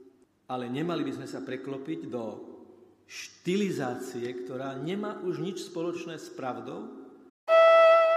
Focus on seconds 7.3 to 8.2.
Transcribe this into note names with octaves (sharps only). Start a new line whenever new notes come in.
E5